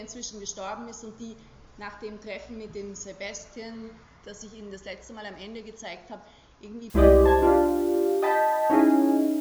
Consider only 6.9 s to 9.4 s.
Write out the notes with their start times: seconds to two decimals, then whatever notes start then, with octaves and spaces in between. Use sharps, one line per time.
6.94 C2 G#3 E4 G4 D5 D#5
7.24 C5 A5 G#6
7.42 D4 F4 G4
8.22 D#5 G5 A5 B5
8.70 C#4 D#4 E4 G#4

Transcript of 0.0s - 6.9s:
inzwischen gestorben ist und die nach dem Treffen mit dem Sebastian, das ich Ihnen das letzte Mal am Ende gezeigt habe, irgendwie